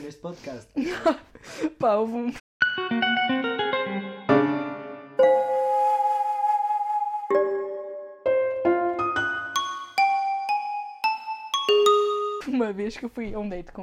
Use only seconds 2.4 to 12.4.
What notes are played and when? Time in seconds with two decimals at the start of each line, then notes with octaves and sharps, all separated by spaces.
2.62 F#6
2.78 F#4
2.91 A#3
3.02 F#5
3.17 F#5
3.29 C4
3.44 A#4
3.59 G#4
3.73 C5
3.86 G3
4.29 C#3 D4
5.19 C5 F5 G#5
7.30 G4 D5
8.26 C5
8.65 F4
8.99 D#6
9.16 F#6
9.56 C#6
9.98 G5
10.49 G#5
11.04 A5
11.54 C#6
11.69 G#4
11.86 D#6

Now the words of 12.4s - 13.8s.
uma vez que eu fui a um date com